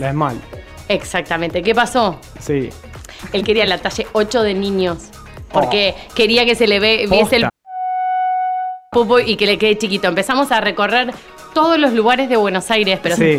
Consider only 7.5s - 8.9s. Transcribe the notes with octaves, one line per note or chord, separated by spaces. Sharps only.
F#5